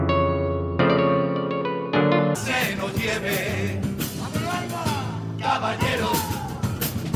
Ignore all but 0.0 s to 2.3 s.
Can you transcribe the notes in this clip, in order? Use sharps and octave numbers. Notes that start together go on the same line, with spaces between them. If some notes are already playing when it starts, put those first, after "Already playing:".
Already playing: F2 C#3 E3
C#5
C#3 F3 A3 C4 D5
D5
C#5
D5
C#5
B4
D3 F#3 A#3 D4 G#4
F4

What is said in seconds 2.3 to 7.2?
se nos lleve, caballeros,